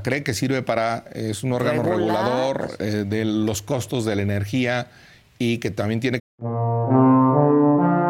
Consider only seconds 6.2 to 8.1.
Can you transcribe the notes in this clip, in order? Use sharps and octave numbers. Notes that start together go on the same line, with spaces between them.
A#2
C3
D3
F3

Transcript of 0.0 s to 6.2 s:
CRE que sirve para, es un órgano Regular. regulador eh, de los costos de la energía y que también tiene